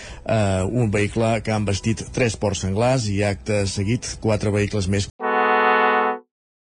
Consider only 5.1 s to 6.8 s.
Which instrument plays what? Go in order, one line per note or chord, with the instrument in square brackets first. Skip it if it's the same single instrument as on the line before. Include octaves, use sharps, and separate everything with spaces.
[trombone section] G#3 B3 F#4 A4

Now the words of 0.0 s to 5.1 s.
Eh, un vehicle que han vestit tres ports senglars i acte seguit quatre vehicles més